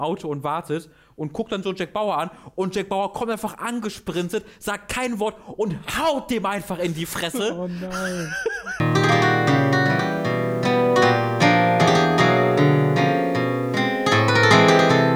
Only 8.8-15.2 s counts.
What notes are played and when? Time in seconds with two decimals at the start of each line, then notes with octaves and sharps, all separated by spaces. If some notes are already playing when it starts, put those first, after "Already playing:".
Already playing: A#2 D#3
8.95 G4
9.03 G#4
9.09 G3 A#3 G4
9.22 F#4
9.47 C#3 G4
9.73 F#4
9.85 E3 G3
9.99 G4
10.25 B2
10.63 G3 B3
10.96 F#4
11.02 A#2 G4
11.40 F3 A#3 D4
11.80 E2 G#4
11.87 G4
11.95 G#4
12.18 B2 F#3 A#3 G#4
12.57 D3
12.96 F3 A#3 C#4
13.35 B2
13.74 G#3 C4
14.06 G#4
14.11 A2 A4
14.28 B4
14.35 A#4
14.43 A4
14.51 E3 G#3 C4 G#4
14.68 G4
14.79 G#4
14.89 C3 A4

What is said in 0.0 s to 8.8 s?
Auto und wartet und guckt dann so Jack Bauer an und Jack Bauer kommt einfach angesprintet, sagt kein Wort und haut dem einfach in die Fresse, Oh nein.